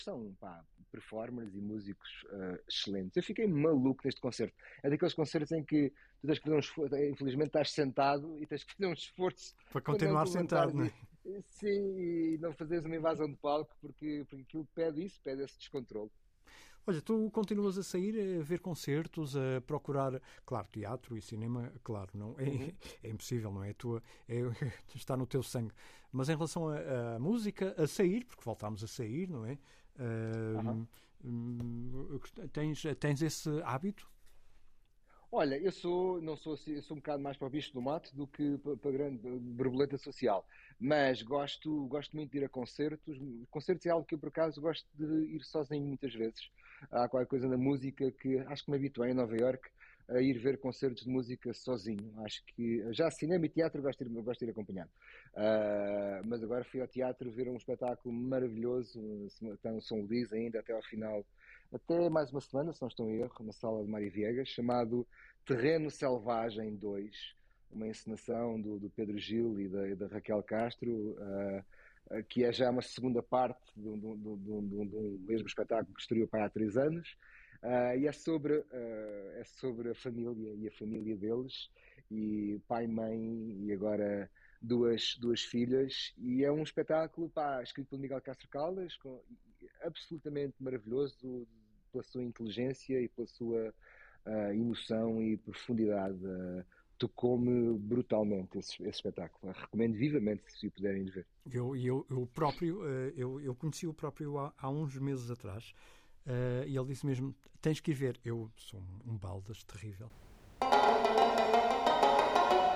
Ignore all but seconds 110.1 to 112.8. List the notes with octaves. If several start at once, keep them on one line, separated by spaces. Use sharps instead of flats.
C4
C#3 C#4
A3
A#3
A3
C4
A#3
A3
A#3
C4
D#3 D#4
C#3 C#4
D#3 D#4
F3 F4
F#3 F#4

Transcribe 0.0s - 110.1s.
são pá, performers e músicos uh, excelentes. Eu fiquei maluco neste concerto. É daqueles concertos em que tu tens que fazer um esforço, infelizmente estás sentado e tens que fazer um esforço para continuar sentado, não é? Sim, e não fazeres uma invasão de palco porque, porque aquilo pede isso, pede esse descontrole. Olha, tu continuas a sair, a ver concertos, a procurar, claro, teatro e cinema, claro, não é, uhum. é impossível, não é? Tu, é, está no teu sangue. Mas em relação à música, a sair, porque voltámos a sair, não é? Uh, uhum. tens, tens esse hábito? Olha, eu sou, não sou assim, eu sou um bocado mais para o bicho do mato do que para, a grande borboleta social, mas gosto, gosto muito de ir a concertos. Concertos é algo que eu, por acaso, gosto de ir sozinho muitas vezes. Há qualquer coisa na música que acho que me habituei em Nova York a ir ver concertos de música sozinho. Acho que já cinema e teatro gosto de ir, gosto de ir acompanhado. Uh, mas agora fui ao teatro ver um espetáculo maravilhoso, está no São Luís ainda até ao final até mais uma semana, se não estou em erro, na sala de Mário Viegas, chamado Terreno Selvagem 2, uma encenação do, do Pedro Gil e da, da Raquel Castro, uh, que é já uma segunda parte do, do, do mesmo espetáculo que estreou para há três anos. Uh, e é sobre, é sobre a família e a família deles, e pai, mãe e agora duas, duas filhas, e é um espetáculo pá, escrito pelo Miguel Castro Caldas, com, absolutamente maravilhoso pela sua inteligência e pela sua uh, emoção e profundidade. Uh, Tocou-me brutalmente esse, esse, espetáculo. Recomendo vivamente se puderem ver. Eu, eu, eu próprio, uh, eu, eu conheci o próprio há, há uns meses atrás. Uh, e ele disse mesmo: tens que ir ver. Eu sou um, um baldas terrível,